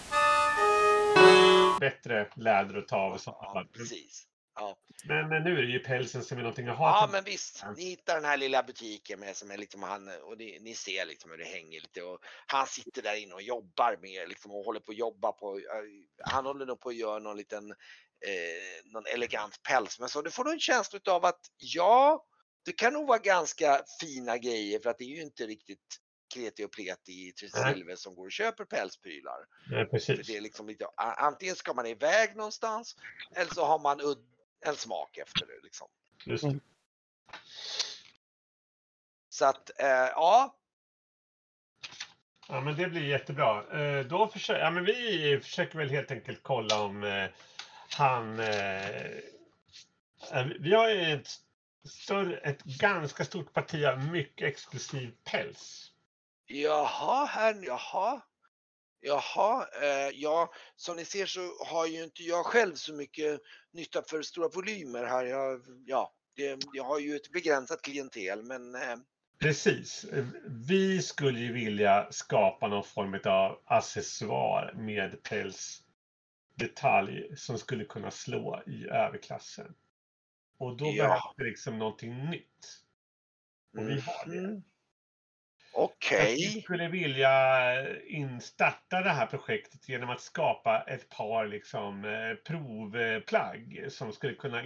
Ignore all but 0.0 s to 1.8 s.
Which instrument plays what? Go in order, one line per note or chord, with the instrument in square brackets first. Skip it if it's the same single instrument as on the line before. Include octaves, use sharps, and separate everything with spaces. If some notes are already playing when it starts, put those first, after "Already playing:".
[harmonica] D4 A5 D#6
[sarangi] G#4 [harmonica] D#5
[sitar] F#3 F#4 [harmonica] D4 E4